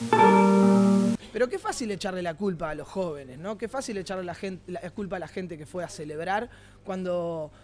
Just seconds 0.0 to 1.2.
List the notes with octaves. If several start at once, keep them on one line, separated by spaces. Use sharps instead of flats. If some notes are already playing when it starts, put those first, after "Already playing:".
Already playing: A#2
A4
G3 A#4
A#2